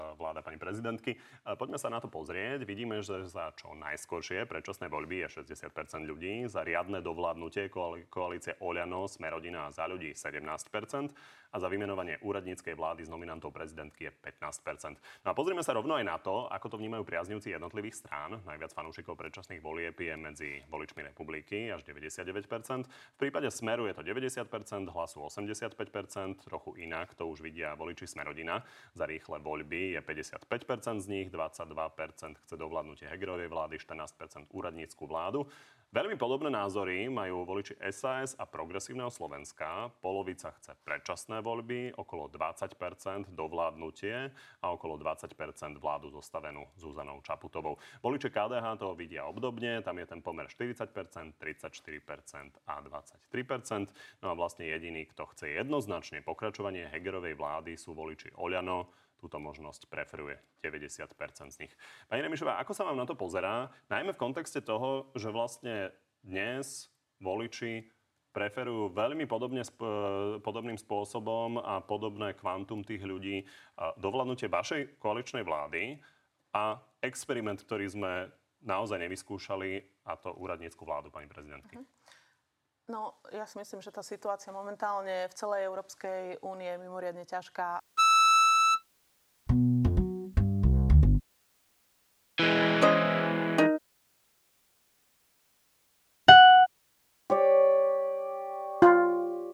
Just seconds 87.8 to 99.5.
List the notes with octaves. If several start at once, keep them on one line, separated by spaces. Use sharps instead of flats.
E6
B2
F2
F#3
G2
C2
D2
G1
E3 G#3
C#4 C5 D#5
D#4 A#4
F#5
G4 C#5 D5
F4